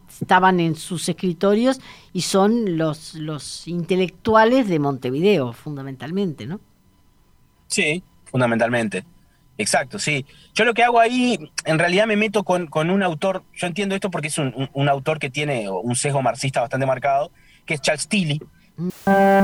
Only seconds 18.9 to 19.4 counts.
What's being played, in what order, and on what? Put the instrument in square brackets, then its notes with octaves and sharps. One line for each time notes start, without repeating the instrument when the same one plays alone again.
[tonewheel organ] G3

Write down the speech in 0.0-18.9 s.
estaban en sus escritorios y son los, los intelectuales de Montevideo, fundamentalmente, ¿no? Sí, fundamentalmente. Exacto, sí. Yo lo que hago ahí, en realidad me meto con, un autor, yo entiendo esto porque es un, autor que tiene un sesgo marxista bastante marcado, que es Charles Tilly, mm.